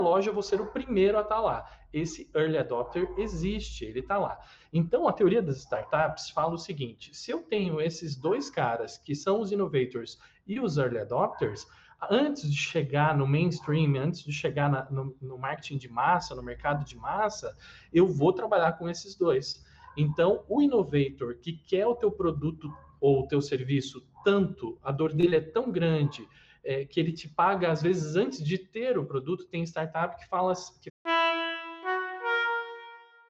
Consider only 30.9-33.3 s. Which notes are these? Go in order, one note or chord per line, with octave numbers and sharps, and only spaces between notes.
E4
F#4
A#4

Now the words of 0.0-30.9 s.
loja, eu vou ser o primeiro a estar tá lá. Esse early adopter existe, ele está lá. Então, a teoria das startups fala o seguinte: se eu tenho esses dois caras, que são os innovators e os early adopters, antes de chegar no mainstream, antes de chegar na, no, no marketing de massa, no mercado de massa, eu vou trabalhar com esses dois. Então, o innovator que quer o teu produto ou o teu serviço tanto, a dor dele é tão grande, é, que ele te paga, às vezes, antes de ter o produto, tem startup que, fala, que